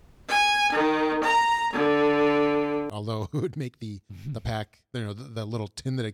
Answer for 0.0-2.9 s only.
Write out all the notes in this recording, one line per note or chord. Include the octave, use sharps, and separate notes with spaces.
G#5
D#3
A#5
D3